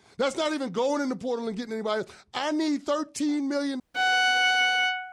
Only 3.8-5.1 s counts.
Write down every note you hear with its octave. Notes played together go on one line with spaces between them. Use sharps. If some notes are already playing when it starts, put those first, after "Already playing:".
F#5